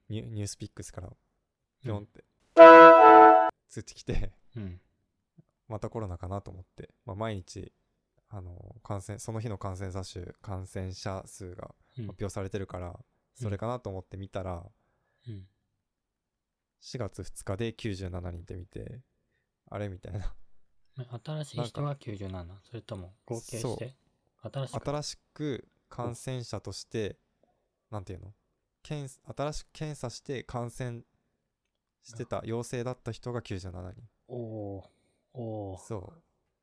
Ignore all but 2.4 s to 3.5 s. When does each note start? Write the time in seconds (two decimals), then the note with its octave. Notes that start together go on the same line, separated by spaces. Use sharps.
2.58 E4 B4 E5
2.98 E4 A4 F#5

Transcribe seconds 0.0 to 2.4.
ニュニュースピックスからピョンって